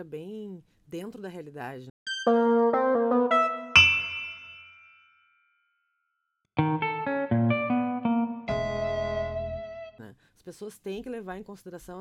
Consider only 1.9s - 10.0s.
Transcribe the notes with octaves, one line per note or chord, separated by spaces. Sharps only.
G6
A#3
C4
A#3
B3
E5
D7 E7 F#7
D#3
A4
C#4
A#2
D5
B3
A#3
E1 G#3 A3 E5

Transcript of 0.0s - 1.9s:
bem dentro da realidade,